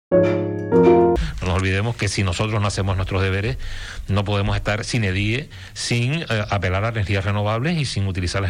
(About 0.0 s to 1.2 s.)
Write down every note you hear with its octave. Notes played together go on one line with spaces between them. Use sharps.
G#2 F3 C#5
F2 F3 A#4
F4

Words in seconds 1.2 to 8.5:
No nos olvidemos que si nosotros no hacemos nuestros deberes, no podemos estar sin EDIE, sin eh, apelar a energías renovables y sin utilizar las